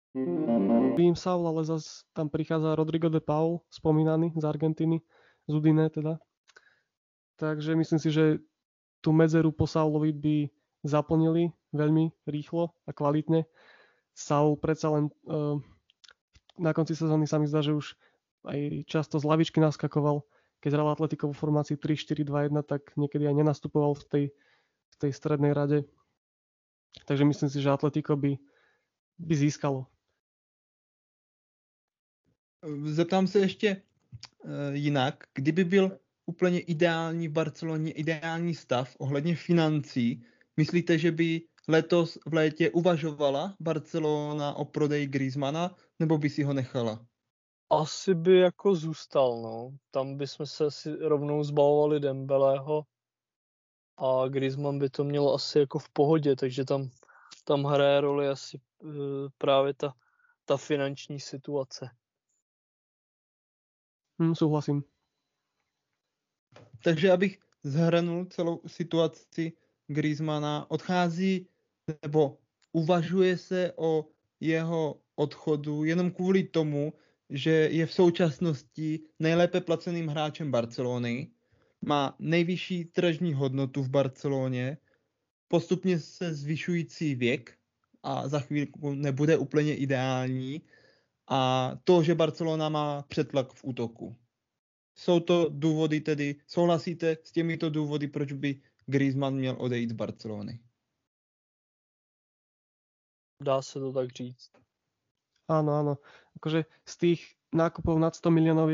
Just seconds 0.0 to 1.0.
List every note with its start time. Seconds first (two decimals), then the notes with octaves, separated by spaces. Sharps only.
0.15 C3
0.26 F3
0.36 D#3
0.47 A#2
0.58 G2
0.69 A#2
0.80 C3